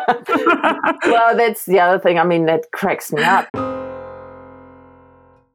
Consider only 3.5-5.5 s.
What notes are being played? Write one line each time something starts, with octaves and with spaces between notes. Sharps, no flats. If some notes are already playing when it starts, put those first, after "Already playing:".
F1 C4 D#6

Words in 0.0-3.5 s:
well, that's the other thing. I mean, that cracks me up.